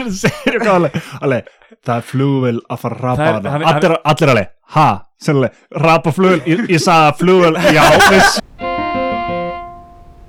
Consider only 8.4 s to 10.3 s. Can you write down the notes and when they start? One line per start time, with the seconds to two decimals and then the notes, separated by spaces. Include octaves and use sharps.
8.61 C4 F4
8.78 D#4
8.94 C4
9.11 A#3
9.28 F3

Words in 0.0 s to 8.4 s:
segir eitthvað alveg, alveg það er flugvél að fara að Það er- rapa hann hana er- allir, allir alveg, ha, sérlega rapa flugvél, ég, ég sagði að flugvél já, við,